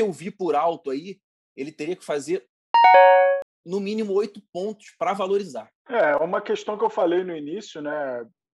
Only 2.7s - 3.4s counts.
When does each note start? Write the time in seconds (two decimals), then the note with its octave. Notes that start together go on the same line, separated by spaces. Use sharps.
2.74 A#5
2.84 F#5
2.94 C#5